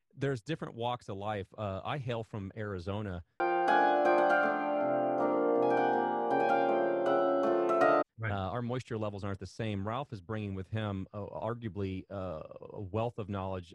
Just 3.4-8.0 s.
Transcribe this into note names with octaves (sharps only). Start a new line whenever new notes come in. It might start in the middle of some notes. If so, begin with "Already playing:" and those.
Already playing: F3 F5 G5
A3 D4 F#5 G#5
F3 G5
F#5
F5 G5
A3 D4
C3
F3 A#3 D4
C3
G#5
G5
F#5 G#5
F3 A#3 D4
C#3 G5
G#5
F5 G5
F3 A3
C#3 E5 F#5
F3 A3
E5
D3 D#5 F5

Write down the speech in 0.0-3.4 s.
There's different walks of life. Uh, I hail from Arizona.